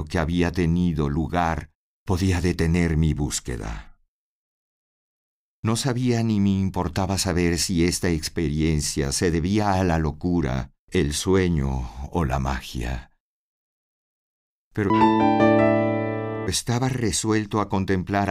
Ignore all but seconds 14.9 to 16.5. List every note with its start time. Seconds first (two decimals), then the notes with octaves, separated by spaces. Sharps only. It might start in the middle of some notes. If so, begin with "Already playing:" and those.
Already playing: A2 B5
15.01 A2 A5
15.20 D4 G5
15.39 A2 D5
15.59 E5